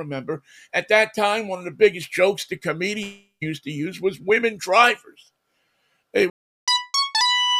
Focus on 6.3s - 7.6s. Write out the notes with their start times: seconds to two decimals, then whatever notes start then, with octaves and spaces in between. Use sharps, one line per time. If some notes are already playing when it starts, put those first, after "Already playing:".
6.68 B5
6.94 C#6
7.15 A5
7.21 B5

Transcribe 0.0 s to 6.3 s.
remember, at that time, one of the biggest jokes the comedians used to use was women drivers. It